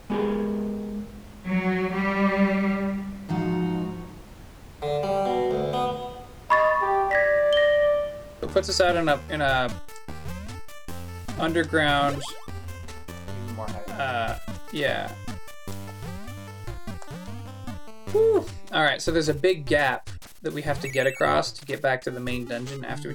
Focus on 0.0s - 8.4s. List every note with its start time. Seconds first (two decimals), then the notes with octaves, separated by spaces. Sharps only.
0.10 G#3 B3 G4 G#4 A#4
1.45 F#3
1.92 G3
3.29 G#2 F3 D#4 F#4
4.82 D3
5.03 G3
5.26 B2
5.51 D2
5.73 B3
6.50 D#5 B5 C#6 A6
6.82 G4
7.11 D5 G#6 A#6 B6
7.53 A#6 G7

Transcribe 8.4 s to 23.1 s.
it puts us out in a in a underground. Even more height. Uh, yeah. Whew. All right, so there's a big gap that we have to get across to get back to the main dungeon after we